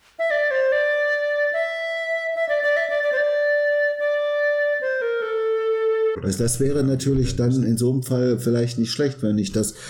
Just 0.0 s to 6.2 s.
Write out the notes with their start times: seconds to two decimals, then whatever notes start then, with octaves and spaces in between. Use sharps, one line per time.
0.19 E5
0.31 D5
0.51 C5
0.72 D5
1.53 E5
2.36 E5
2.49 D5
2.63 D5
2.77 E5
2.90 D5
3.03 D5
3.12 C5
3.17 D5
3.99 D5
4.81 C5
5.02 A#4
5.22 A4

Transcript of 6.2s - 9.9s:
Oder also das wäre natürlich dann in so einem Fall vielleicht nicht schlecht, wenn ich das